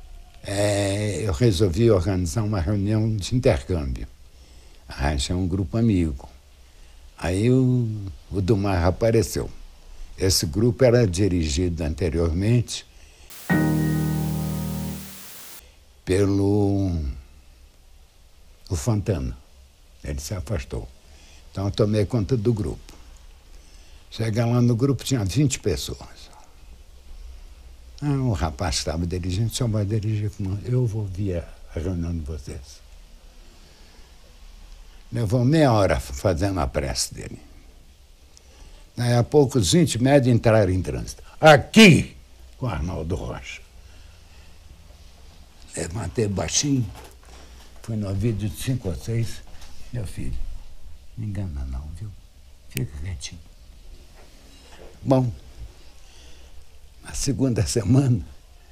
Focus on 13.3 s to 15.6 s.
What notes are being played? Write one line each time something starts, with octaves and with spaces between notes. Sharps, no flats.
D#1 D#2 D#3 D#4 F#6 A#6